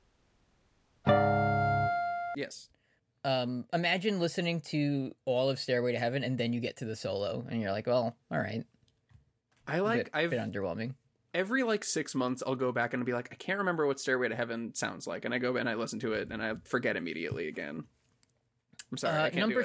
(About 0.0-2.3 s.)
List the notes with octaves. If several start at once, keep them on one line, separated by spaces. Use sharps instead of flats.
C#2 G#2 D5 F5